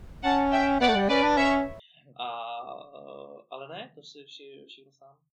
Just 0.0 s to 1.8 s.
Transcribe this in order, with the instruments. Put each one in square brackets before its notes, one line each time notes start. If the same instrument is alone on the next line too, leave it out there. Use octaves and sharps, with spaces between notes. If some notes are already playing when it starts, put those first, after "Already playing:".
[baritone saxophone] C#4 [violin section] F#5 A5
[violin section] E5 G5
[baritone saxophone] B3 [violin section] D5 F#5
[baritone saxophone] A3
G3
[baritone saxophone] C#4 [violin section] B4 D5
[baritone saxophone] D4
[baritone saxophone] C#4 [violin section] C#5 E5